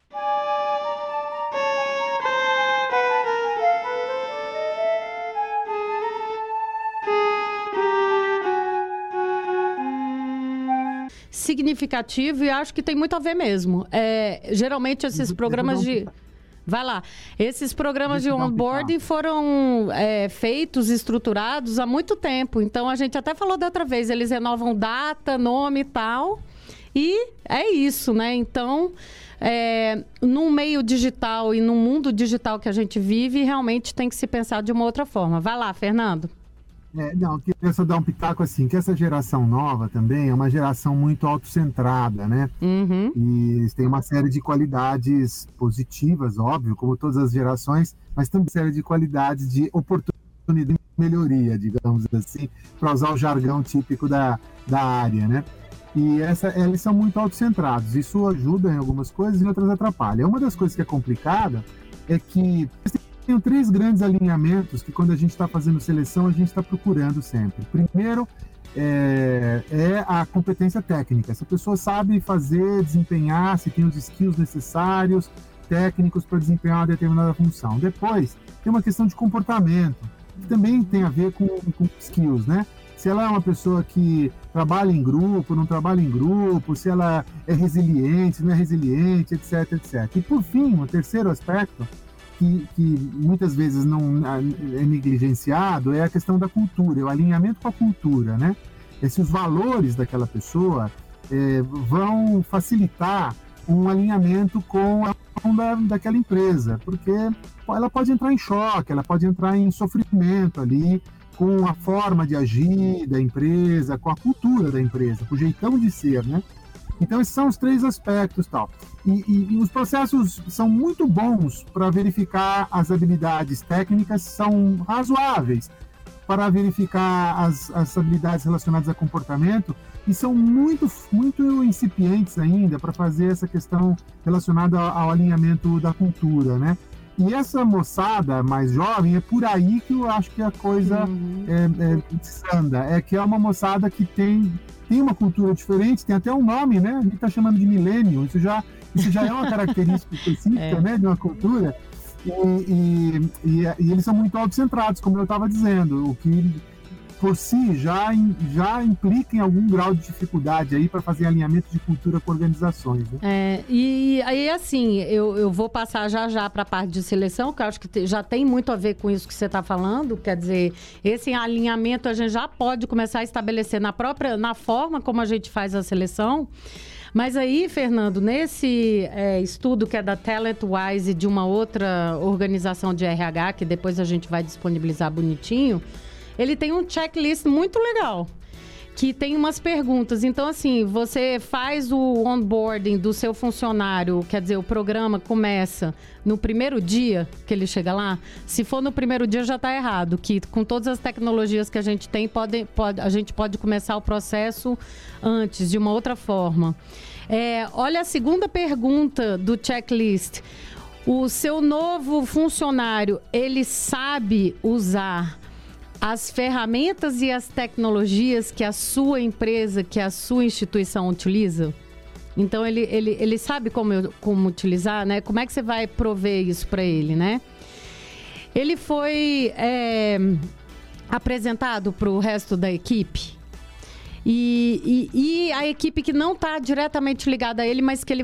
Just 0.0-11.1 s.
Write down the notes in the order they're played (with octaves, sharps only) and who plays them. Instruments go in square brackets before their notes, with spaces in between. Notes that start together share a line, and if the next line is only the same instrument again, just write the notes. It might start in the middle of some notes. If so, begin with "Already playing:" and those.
[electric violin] D5 [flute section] G#5
[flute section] A#5
A5
A#5
[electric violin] C#5 [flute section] A5
[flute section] G#5
A#5
[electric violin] C5 [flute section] A5
[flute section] A#5
A5
G#5
[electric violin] B4 [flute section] F#5
[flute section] A5
[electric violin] A#4 [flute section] A5
[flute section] G#5
[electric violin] A4 [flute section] F5
[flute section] B4
C5
D5
D#5
E5
F5
G#5
[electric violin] G#4 [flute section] A5
[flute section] A5
[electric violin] A4 [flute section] A#5
[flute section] A#5
A5
[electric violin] G#4
[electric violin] G4 [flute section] A#5
[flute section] A5
[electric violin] F#4 [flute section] G#5
[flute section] G#5
G#5
[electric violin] F#4
F#4
C4
[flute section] G5
G#5